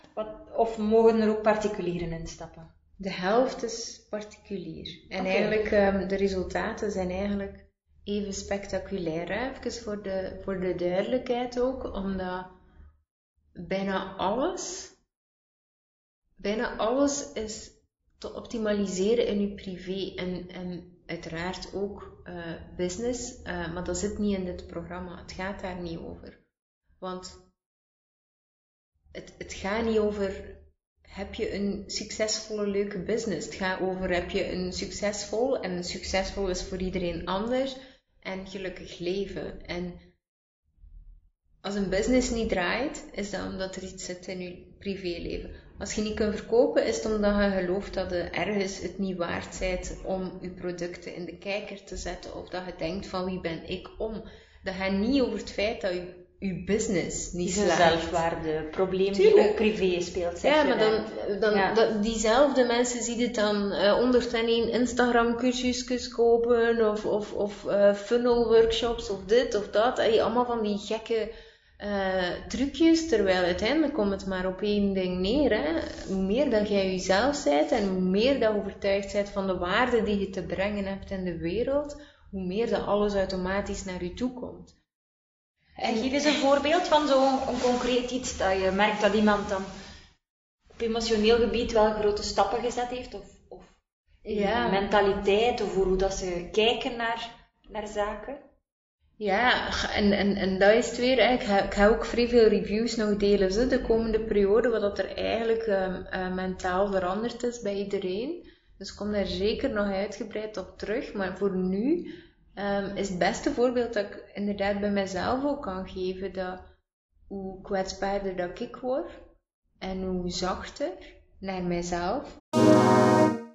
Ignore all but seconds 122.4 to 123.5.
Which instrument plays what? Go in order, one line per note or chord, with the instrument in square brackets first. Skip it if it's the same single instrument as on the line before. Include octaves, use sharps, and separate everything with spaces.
[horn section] G#2 B2 [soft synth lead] A#3 [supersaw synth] D#4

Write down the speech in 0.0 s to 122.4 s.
Wat, of mogen er ook particulieren instappen? De helft is particulier. En eigenlijk, ehm, de resultaten zijn eigenlijk even spectaculair. Hè? Even voor de, voor de duidelijkheid ook, omdat bijna alles, bijna alles is te optimaliseren in uw privé en, en uiteraard ook eh, business, eh, maar dat zit niet in dit programma. Het gaat daar niet over. Want het, het gaat niet over heb je een succesvolle, leuke business. Het gaat over heb je een succesvol, en succesvol is voor iedereen anders, en gelukkig leven. En als een business niet draait, is dat omdat er iets zit in je privéleven. Als je niet kunt verkopen, is het omdat je gelooft dat je ergens het niet waard bent om je producten in de kijker te zetten. Of dat je denkt van wie ben ik om. Dat gaat niet over het feit dat je, je business niet slaagt. zelfwaardeprobleem die ook privé speelt. Ja, maar dan, dan Ja. dat- diezelfde mensen zien het dan eh 101 Instagram cursusjes kopen of, of, of eh, funnel workshops of dit of dat. Allemaal van die gekke eh, trucjes, terwijl uiteindelijk komt het maar op één ding neer. Hè. Hoe meer dat jij jezelf bent en hoe meer dat overtuigd bent van de waarde die je te brengen hebt in de wereld, hoe meer dat alles automatisch naar je toe komt. En geef eens een voorbeeld van zo'n concreet iets dat je merkt dat iemand dan op emotioneel gebied wel grote stappen gezet heeft, of, of Ja. mentaliteit, of hoe dat ze kijken naar, naar zaken. Ja, en, en, en dat is het weer. hè. Ik ga, ik ga ook vrij veel reviews nog delen zo, de komende periode, wat dat er eigenlijk ehm, eh, mentaal veranderd is bij iedereen. Dus ik kom daar zeker nog uitgebreid op terug. Maar voor nu ehm, is het beste voorbeeld dat ik inderdaad bij mezelf ook kan geven, dat hoe kwetsbaarder dat ik word en hoe zachter naar mijzelf.